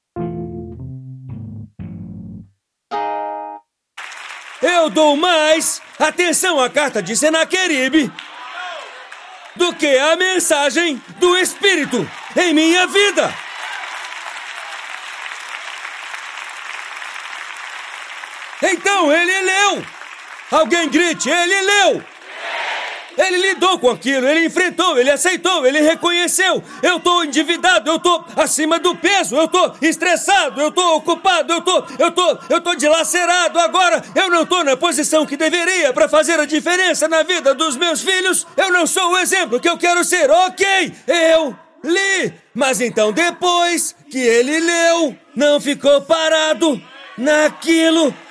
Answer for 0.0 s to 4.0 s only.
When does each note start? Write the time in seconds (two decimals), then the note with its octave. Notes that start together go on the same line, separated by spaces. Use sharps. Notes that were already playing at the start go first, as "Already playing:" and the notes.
0.16 E1 E2 A2 E3 A3 F4
0.80 C3
1.29 D1 G#2 A#3
1.79 A1 G2 E3 F#3
2.91 D#4 G#4 D#5 F5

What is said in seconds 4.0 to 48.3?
eu dou mais atenção à carta de Senaqueribe do que a mensagem do Espírito em minha vida. Então ele leu. Alguém grite, ele leu. Ele lidou com aquilo, ele enfrentou, ele aceitou, ele reconheceu. Eu tô endividado, eu tô acima do peso, eu tô estressado, eu tô ocupado, eu tô, eu tô, eu tô dilacerado. Agora eu não tô na posição que deveria para fazer a diferença na vida dos meus filhos. Eu não sou o exemplo que eu quero ser. OK, eu li. Mas então depois que ele leu, não ficou parado naquilo,